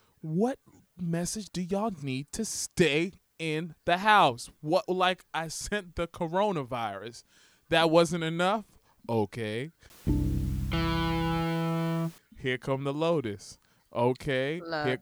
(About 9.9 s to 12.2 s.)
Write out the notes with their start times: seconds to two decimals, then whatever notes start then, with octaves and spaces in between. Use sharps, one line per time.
10.07 F#1 C2 D4
10.73 E3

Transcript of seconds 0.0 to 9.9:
what message do y'all need to stay in the house? What, like, I sent the coronavirus. That wasn't enough. Okay,